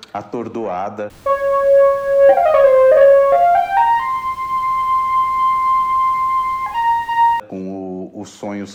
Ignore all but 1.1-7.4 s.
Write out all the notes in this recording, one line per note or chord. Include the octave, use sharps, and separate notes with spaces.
C#5
G5
F5
D#5
C#5
C5
D#5
C#5
F5
G5
A#5
C6
G#5
A#5
A#5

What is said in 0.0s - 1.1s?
atordoada